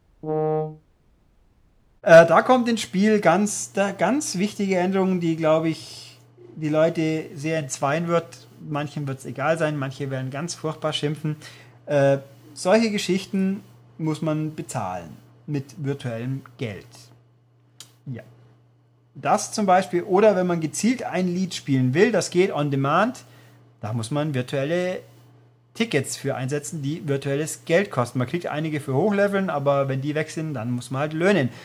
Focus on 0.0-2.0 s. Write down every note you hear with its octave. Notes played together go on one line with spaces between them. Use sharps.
D#3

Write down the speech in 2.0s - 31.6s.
Äh, da kommt ins Spiel ganz, da, ganz wichtige Änderungen, die, glaube ich, die Leute sehr entzweien wird. Manchen wird es egal sein, manche werden ganz furchtbar schimpfen. Äh, solche Geschichten muss man bezahlen mit virtuellem Geld. Ja. Das zum Beispiel, oder wenn man gezielt ein Lied spielen will, das geht on demand, da muss man virtuelle Tickets für einsetzen, die virtuelles Geld kosten. Man kriegt einige für Hochleveln, aber wenn die weg sind, dann muss man halt löhnen.